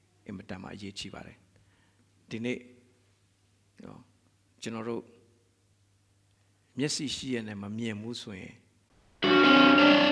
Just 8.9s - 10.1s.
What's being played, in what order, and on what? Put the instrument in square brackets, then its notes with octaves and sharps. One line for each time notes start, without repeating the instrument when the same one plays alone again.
[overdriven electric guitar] G2 C#4 [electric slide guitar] F#4
[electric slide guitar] C4 C#5
D4 C#5 D5